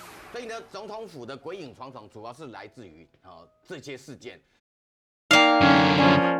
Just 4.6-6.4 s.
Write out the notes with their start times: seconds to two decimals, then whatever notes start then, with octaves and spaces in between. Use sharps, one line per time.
5.31 A#3 D#4 D5 F5 G5
5.61 F#2 D3 C#4
5.98 F3 C#4 D5 G#5